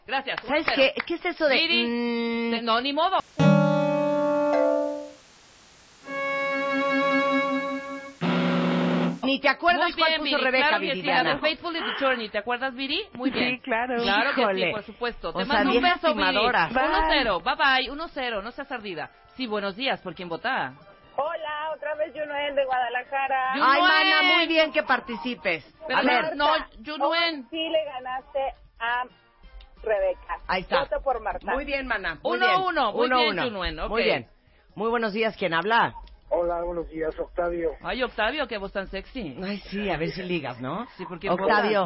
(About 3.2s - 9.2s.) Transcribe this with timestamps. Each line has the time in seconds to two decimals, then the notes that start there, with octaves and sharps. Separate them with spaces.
3.39 D#3 G3 C#4 D4
4.53 C5 E5
6.06 C#4 C#5
8.22 F3 F#3 B3 C#4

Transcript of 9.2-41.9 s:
Ni te acuerdas Muy cuál bien, puso Viri. Rebeca, claro que sí, Viridiana. la de Faithful is the Journey. ¿Te acuerdas, Viri? Muy bien. Sí, claro. Claro que Híjole. sí, por supuesto. O Te sea, mando un vieja beso, Viri. timadora. 1-0. Bye bye. 1-0. No seas ardida. Sí, buenos días. ¿Por quién vota? Hola, otra vez Junoel de Guadalajara. Ay, Junuen. mana, muy bien que participes. Pero a ver, no, Junuen. Sí le ganaste a Rebeca. ahí está. Voto por Marta. Muy bien, mana. Muy Uno, bien. uno. Muy Uno, bien, uno. Junuen, ok. Muy bien. Muy buenos días. ¿Quién habla? Hola, buenos días, Octavio. Ay, Octavio, qué voz tan sexy. Ay, sí, a ver si ligas, ¿no? Sí, porque Octavio.